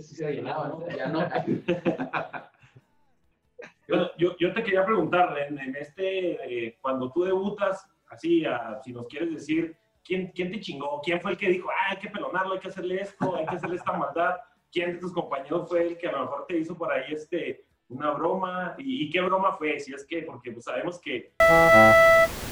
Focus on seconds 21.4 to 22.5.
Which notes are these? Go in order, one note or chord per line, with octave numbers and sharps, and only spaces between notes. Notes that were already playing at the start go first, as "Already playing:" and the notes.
Already playing: E5
E3
A2